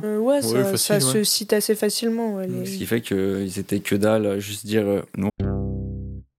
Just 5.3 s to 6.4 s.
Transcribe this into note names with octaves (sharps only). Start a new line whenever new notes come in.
C2 G2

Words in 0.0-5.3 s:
Euh, ouais, ça, Ouais, facile, ça se cite assez facilement. ouais, les- Ce qui fait qu'ils étaient que dalle à juste dire euh, nous on